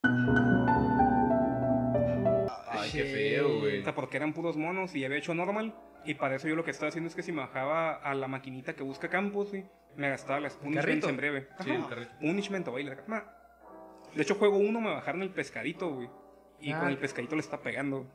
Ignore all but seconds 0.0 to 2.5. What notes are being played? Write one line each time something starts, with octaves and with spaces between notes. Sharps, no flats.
B2 F#6
C#2
F#6
F#3
A5
C#2
C#2 G5
C#2
E5
B2
E5
B2
E2 D5
G3
E5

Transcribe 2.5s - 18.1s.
Ay, qué feo, güey. O sea, porque eran puros monos y había hecho normal. Y para eso yo lo que estaba haciendo es que si me bajaba a la maquinita que busca campos, güey, me gastaba las punishments carrito? en breve. Sí, Ajá. el carrito. Punishment o baile. De hecho, juego uno me bajaron el pescadito, güey. Y Ah. con el pescadito le está pegando.